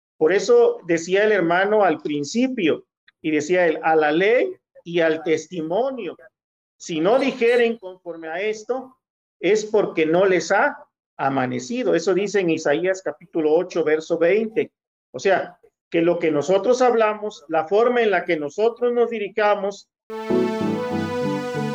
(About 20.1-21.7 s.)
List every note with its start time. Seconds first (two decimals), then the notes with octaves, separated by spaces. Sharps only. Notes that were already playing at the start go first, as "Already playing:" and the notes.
Already playing: A3 A4
20.29 B2 F#3 B3 E4
20.60 A2 E3 G3 B3 D4 B4
20.91 G2 E3 A3 E4
21.21 D3 G3 D4
21.54 D3 A3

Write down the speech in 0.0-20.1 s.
por eso decía el hermano al principio, y decía él, a la ley y al testimonio. Si no dijeren conforme a esto, es porque no les ha amanecido. Eso dice en Isaías capítulo 8, verso 20. O sea, que lo que nosotros hablamos, la forma en la que nosotros nos dirigamos,